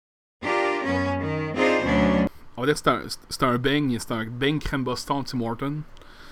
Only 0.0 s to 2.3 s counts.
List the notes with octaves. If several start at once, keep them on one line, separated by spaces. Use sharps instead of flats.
D4 F4 G4 A#4
F#2 B3 C#4
D#3
C4 D4 D#4 F4 G#4 C5
D2 B2 F#3 C#4 D4